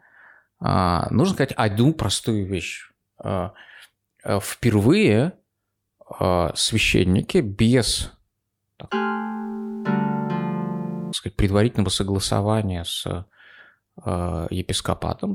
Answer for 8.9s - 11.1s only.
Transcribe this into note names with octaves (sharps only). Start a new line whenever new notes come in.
A3 G4 G#5 C6 F6 F#6
D3 G3 A3 F#4 A#4
F3